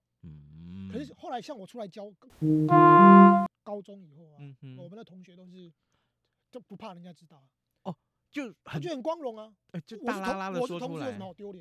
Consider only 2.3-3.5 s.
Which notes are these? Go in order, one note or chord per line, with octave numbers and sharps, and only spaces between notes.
D#3
D#3 F4
G3